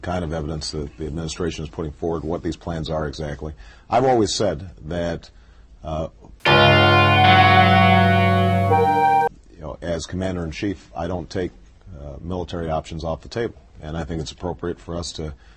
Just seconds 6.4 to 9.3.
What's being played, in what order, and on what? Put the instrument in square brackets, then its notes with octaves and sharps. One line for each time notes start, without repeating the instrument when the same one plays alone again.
[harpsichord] C#2 [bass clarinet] G2 [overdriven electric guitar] F4
[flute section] F#5
[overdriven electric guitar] F#3
[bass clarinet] A#4 [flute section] G5